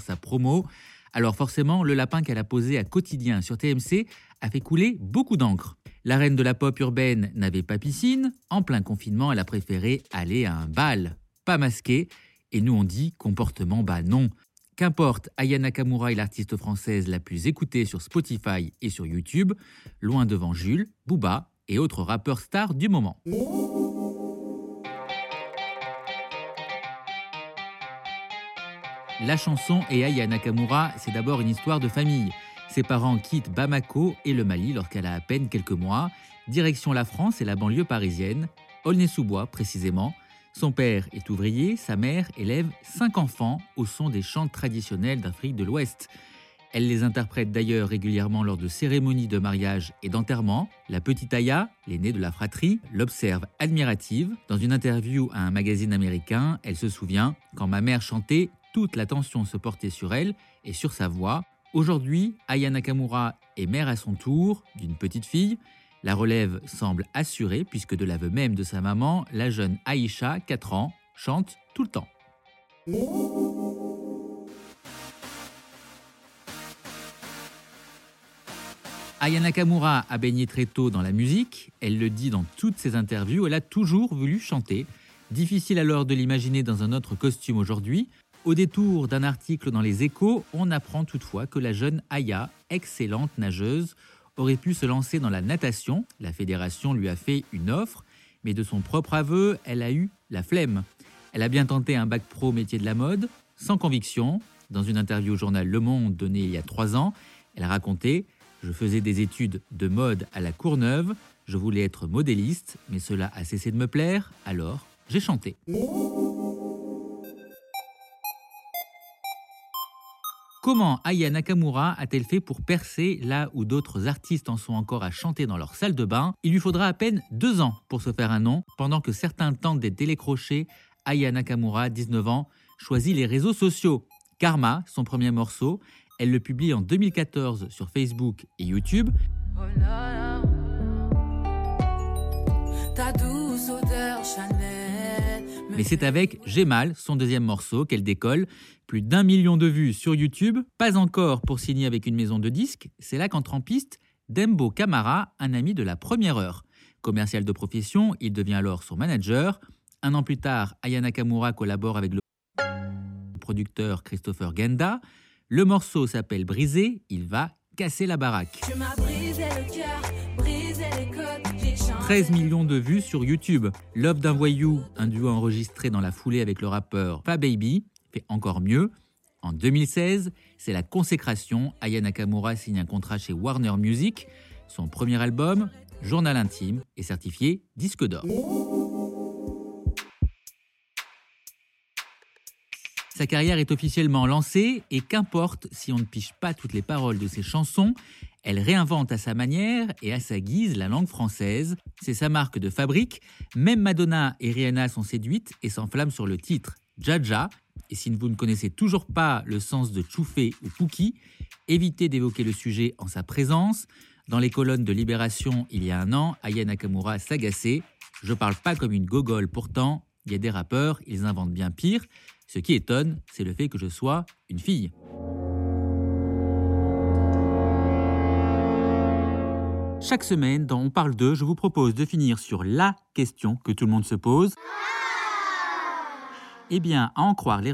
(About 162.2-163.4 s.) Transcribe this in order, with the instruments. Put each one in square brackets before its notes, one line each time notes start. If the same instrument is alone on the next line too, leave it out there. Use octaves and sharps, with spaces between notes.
[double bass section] G2 [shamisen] C#4 [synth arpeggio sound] F6 G#6 C7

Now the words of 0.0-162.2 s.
sa promo. Alors forcément, le lapin qu'elle a posé à quotidien sur TMC a fait couler beaucoup d'encre. La reine de la pop urbaine n'avait pas piscine. En plein confinement, elle a préféré aller à un bal, pas masqué. Et nous on dit comportement bas non. Qu'importe, Aya Nakamura est l'artiste française la plus écoutée sur Spotify et sur YouTube, loin devant Jules, Booba et autres rappeurs stars du moment. La chanson et Aya Nakamura, c'est d'abord une histoire de famille. Ses parents quittent Bamako et le Mali lorsqu'elle a à peine quelques mois. Direction la France et la banlieue parisienne, Aulnay-sous-Bois précisément. Son père est ouvrier, sa mère élève cinq enfants au son des chants traditionnels d'Afrique de l'Ouest. Elle les interprète d'ailleurs régulièrement lors de cérémonies de mariage et d'enterrement. La petite Aya, l'aînée de la fratrie, l'observe admirative. Dans une interview à un magazine américain, elle se souvient Quand ma mère chantait, toute l'attention se portait sur elle et sur sa voix. Aujourd'hui, Aya Nakamura est mère à son tour d'une petite fille. La relève semble assurée puisque de l'aveu même de sa maman, la jeune Aïcha, 4 ans, chante tout le temps. Aya Nakamura a baigné très tôt dans la musique, elle le dit dans toutes ses interviews, elle a toujours voulu chanter. Difficile alors de l'imaginer dans un autre costume aujourd'hui, au détour d'un article dans les échos, on apprend toutefois que la jeune Aya, excellente nageuse, aurait pu se lancer dans la natation. La fédération lui a fait une offre, mais de son propre aveu, elle a eu la flemme. Elle a bien tenté un bac pro métier de la mode, sans conviction. Dans une interview au journal Le Monde donnée il y a trois ans, elle a raconté Je faisais des études de mode à la Courneuve, je voulais être modéliste, mais cela a cessé de me plaire, alors j'ai chanté. Comment Aya Nakamura a-t-elle fait pour percer là où d'autres artistes en sont encore à chanter dans leur salle de bain? Il lui faudra à peine deux ans pour se faire un nom, pendant que certains tentent d'être télécrochés. Aya Nakamura, 19 ans, choisit les réseaux sociaux. Karma, son premier morceau, elle le publie en 2014 sur Facebook et YouTube. Oh Ta douce odeur mais c'est avec J'ai mal, son deuxième morceau, qu'elle décolle. Plus d'un million de vues sur YouTube, pas encore pour signer avec une maison de disques. C'est là qu'entre en piste Dembo Kamara, un ami de la première heure. Commercial de profession, il devient alors son manager. Un an plus tard, Aya Nakamura collabore avec le